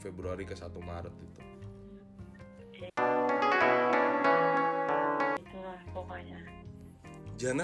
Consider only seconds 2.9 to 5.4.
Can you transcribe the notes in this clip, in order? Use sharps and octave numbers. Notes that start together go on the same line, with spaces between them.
B2 D4
C#4
G#4
F#4
B2 E4
C#4 D4
E3 C#4
C#4
D3
C#4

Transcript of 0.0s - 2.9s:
Februari ke 1 Maret itu Ya